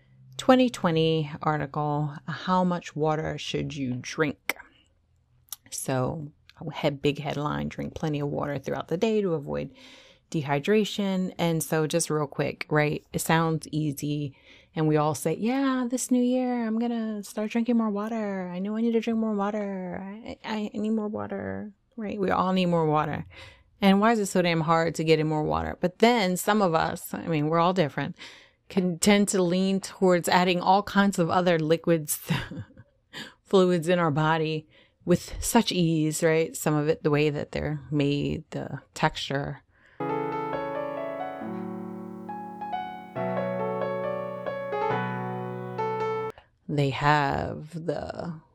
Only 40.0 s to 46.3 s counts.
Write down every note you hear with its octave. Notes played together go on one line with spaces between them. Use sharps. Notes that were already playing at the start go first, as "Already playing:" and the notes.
Already playing: C#3 E3 G#4 B4
A4
A4
C#5
D5
E5
F#5
A2 F#3
G#5
G#5
F#5
B2 F#3 E5
C#5
A4
C#5
D5
C#5
G#4
A4
B2 F#3 B4
A4
A4